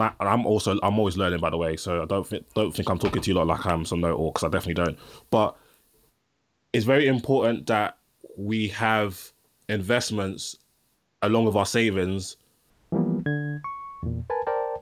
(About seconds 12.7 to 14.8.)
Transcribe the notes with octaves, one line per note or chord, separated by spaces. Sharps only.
E3 F3 G3 A#3 B3
D3 G#6
C#6
E2 A#2
A#4 B4 G#5 A5
A#4 C5 D5 G5 A5